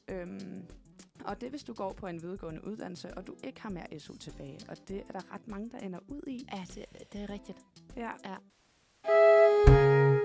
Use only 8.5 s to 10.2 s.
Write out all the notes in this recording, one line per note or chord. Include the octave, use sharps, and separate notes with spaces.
G#4 E5
C#3 A#4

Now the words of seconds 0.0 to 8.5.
Øhm, og det hvis du går på en videregående uddannelse, og du ikke har mere SU tilbage. Og det er der ret mange, der ender ud i. Ja, det, det er rigtigt. Ja, Ja,